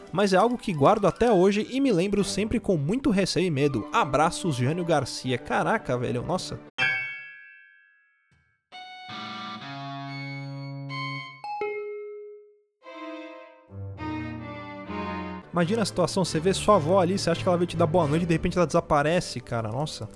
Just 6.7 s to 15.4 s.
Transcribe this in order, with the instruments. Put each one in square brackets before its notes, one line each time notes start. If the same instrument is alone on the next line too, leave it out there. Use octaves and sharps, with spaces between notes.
[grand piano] G6 G#6 C#7 D7 E7 G7
[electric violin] F#5
[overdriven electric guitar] A2 G3
C#3
[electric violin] C#7
C6 C#7
[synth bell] G#5
G#4
[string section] D#4 E4 C5
G2
F2 A#2 D#4
G3 D4
F2 F#3 G#3 D#4 F4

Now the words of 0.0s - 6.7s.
mas é algo que guardo até hoje e me lembro sempre com muito receio e medo. Abraços, Jânio Garcia. Caraca, velho, nossa.